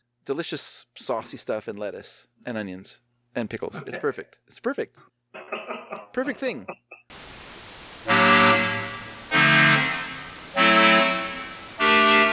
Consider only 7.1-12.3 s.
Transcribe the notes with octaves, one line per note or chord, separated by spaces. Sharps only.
A2 F#3 A#3 D4 G4
D3 F3 A3 C4 D#4
F#3 A3 C4 E4 A4
A3 D4 G4 A#4